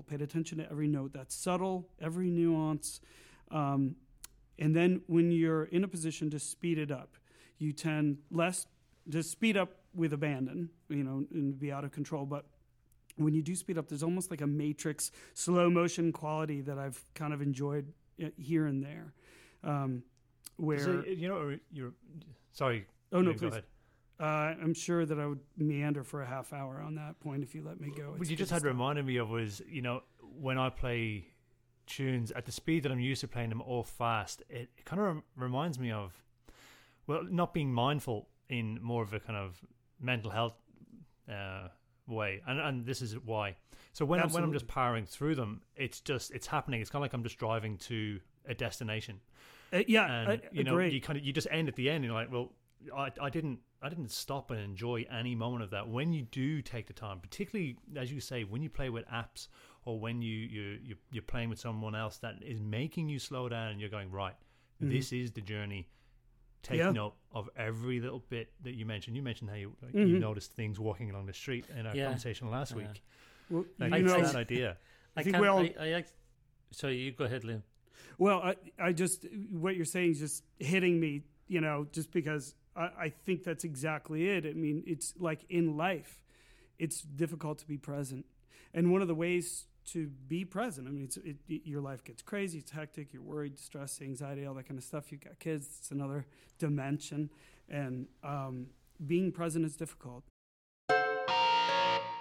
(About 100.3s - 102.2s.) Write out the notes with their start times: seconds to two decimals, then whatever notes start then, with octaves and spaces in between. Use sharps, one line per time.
100.89 A4 C5 F#5
101.29 F3 A#4
101.69 C#5